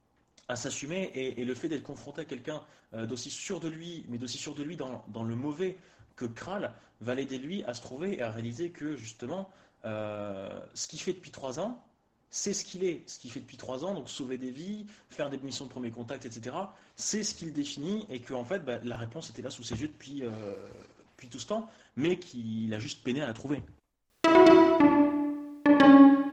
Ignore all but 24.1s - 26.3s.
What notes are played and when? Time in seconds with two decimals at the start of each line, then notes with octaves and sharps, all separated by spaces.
24.24 E4
24.35 F#4
24.46 E4
24.80 D4
25.66 D4
25.80 C#4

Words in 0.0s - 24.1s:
à s'assumer et, le fait d'être confronté à quelqu'un d'aussi sûr de lui, mais d'aussi sûr de lui dans, dans le mauvais que Kral, va l'aider lui à se trouver et à réaliser que justement, euh, ce qu'il fait depuis trois ans, c'est ce qu'il est, ce qu'il fait depuis trois ans, donc sauver des vies, faire des missions de premier contact, etc. C'est ce qu'il définit et que en fait, bah, la réponse était là sous ses yeux depuis, euh, depuis tout ce temps, mais qu'il a juste peiné à la trouver.